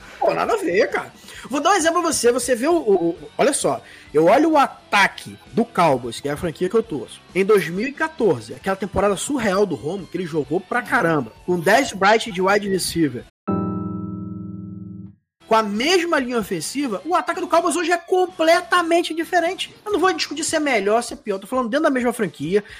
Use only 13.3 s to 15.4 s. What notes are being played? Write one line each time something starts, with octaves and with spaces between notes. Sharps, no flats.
F#2 A2 F3 G3 D#4 E6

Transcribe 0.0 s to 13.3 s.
Pô, nada a ver, cara. Vou dar um exemplo pra você. Você vê o, o- o- Olha só. Eu olho o ataque do Cowboys, que é a franquia que eu torço. Em 2014, aquela temporada surreal do Romo, que ele jogou pra caramba. Com 10 Bright de wide receiver.